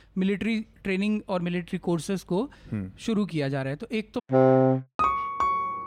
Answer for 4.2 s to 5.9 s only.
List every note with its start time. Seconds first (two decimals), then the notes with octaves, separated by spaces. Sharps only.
4.32 C3
4.99 D#6
5.04 C#6
5.40 C#6